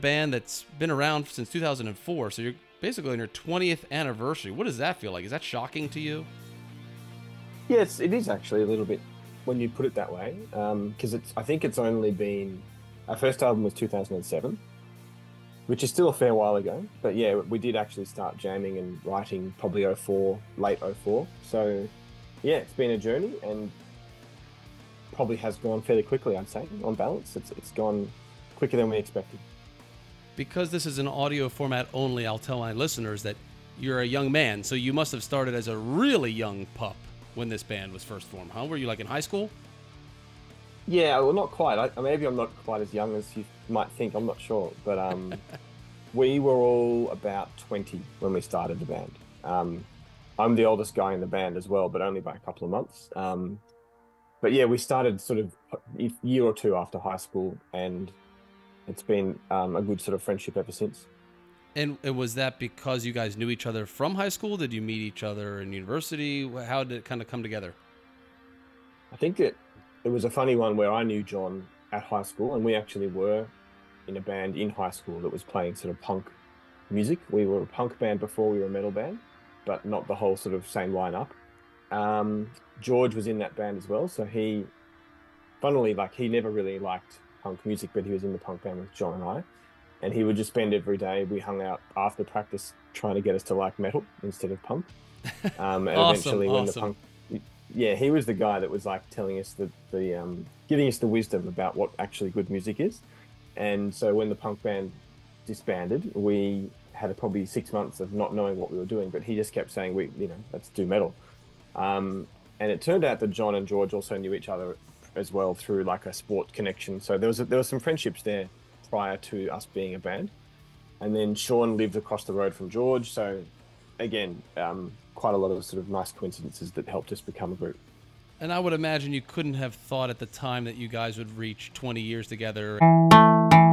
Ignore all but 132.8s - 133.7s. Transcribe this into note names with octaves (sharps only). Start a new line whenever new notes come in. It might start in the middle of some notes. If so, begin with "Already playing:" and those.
Already playing: E3
A3
E3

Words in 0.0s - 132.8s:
band that's been around since 2004. So you're basically on your 20th anniversary. What does that feel like? Is that shocking to you? Yes, it is actually a little bit when you put it that way. Because um, it's, I think it's only been our first album was 2007, which is still a fair while ago. But yeah, we did actually start jamming and writing probably 04, late 04. So yeah, it's been a journey and probably has gone fairly quickly, I'd say, on balance. It's, it's gone quicker than we expected. Because this is an audio format only, I'll tell my listeners that you're a young man, so you must have started as a really young pup when this band was first formed, huh? Were you like in high school? Yeah, well, not quite. I, maybe I'm not quite as young as you might think. I'm not sure, but um, we were all about 20 when we started the band. Um, I'm the oldest guy in the band as well, but only by a couple of months. Um, but yeah, we started sort of a year or two after high school, and it's been um, a good sort of friendship ever since. And, was that because you guys knew each other from high school? Did you meet each other in university? How did it kind of come together? I think it it was a funny one where I knew John at high school, and we actually were in a band in high school that was playing sort of punk music. We were a punk band before we were a metal band, but not the whole sort of same lineup. Um, George was in that band as well, so he, funnily, like he never really liked punk music, but he was in the punk band with John and I, and he would just spend every day. We hung out after practice trying to get us to like metal instead of punk. Um, and awesome, eventually, when awesome. the punk, yeah, he was the guy that was like telling us the the um, giving us the wisdom about what actually good music is. And so when the punk band disbanded, we had a, probably six months of not knowing what we were doing. But he just kept saying, "We, you know, let's do metal." Um, and it turned out that John and George also knew each other as well through like a sport connection. So there was a, there was some friendships there prior to us being a band. And then Sean lived across the road from George, so again, um, quite a lot of sort of nice coincidences that helped us become a group. And I would imagine you couldn't have thought at the time that you guys would reach 20 years together